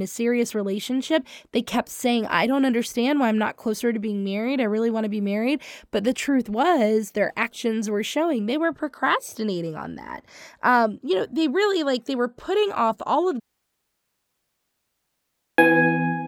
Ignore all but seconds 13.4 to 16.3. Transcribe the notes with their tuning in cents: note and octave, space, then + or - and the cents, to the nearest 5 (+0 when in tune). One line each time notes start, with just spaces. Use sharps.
E3 +0 B3 +45 G#5 +0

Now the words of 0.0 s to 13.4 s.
a serious relationship. They kept saying, "I don't understand why I'm not closer to being married. I really want to be married." But the truth was, their actions were showing they were procrastinating on that. Um, you know, they really like they were putting off all of